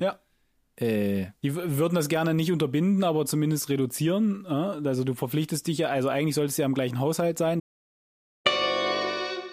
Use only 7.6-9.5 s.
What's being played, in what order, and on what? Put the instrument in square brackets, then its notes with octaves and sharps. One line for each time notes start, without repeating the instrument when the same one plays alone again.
[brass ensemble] G1 E4 C5 [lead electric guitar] F#4 [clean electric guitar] D5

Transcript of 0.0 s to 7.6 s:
Ja. Äh, die würden das gerne nicht unterbinden, aber zumindest reduzieren. Also du verpflichtest dich ja, also eigentlich solltest du ja im gleichen Haushalt sein.